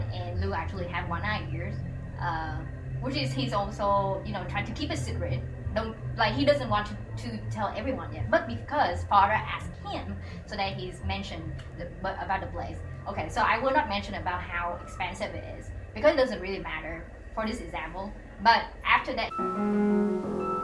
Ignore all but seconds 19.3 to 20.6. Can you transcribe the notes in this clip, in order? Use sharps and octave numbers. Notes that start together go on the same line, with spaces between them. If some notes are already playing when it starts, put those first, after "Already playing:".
Already playing: E6
B1
G#3
G#3
F#3
F#3
E1
E6